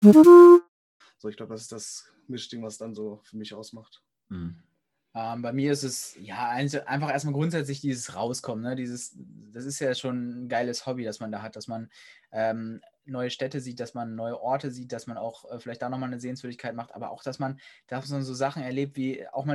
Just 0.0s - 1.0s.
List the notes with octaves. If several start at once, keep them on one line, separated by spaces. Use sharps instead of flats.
G#3
D#4
F4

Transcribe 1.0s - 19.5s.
So, ich glaube, das ist das Mischding, was dann so für mich ausmacht. Mhm. Ähm, bei mir ist es ja einfach erstmal grundsätzlich dieses Rauskommen. Ne? Dieses, das ist ja schon ein geiles Hobby, das man da hat, dass man ähm, neue Städte sieht, dass man neue Orte sieht, dass man auch äh, vielleicht da nochmal eine Sehenswürdigkeit macht, aber auch, dass man, man so Sachen erlebt wie auch mal